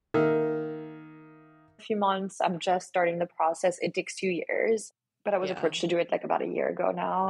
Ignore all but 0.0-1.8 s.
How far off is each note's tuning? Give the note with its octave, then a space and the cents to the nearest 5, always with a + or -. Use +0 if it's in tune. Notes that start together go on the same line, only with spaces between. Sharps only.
D#3 +0 A#3 +0 E5 +0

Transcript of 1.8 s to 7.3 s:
few months. I'm just starting the process. It takes two years, but I was yeah. approached to do it like about a year ago now.